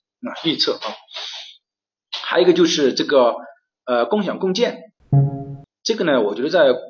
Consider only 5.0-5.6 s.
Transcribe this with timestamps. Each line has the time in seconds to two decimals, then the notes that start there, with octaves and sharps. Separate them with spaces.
5.12 C#3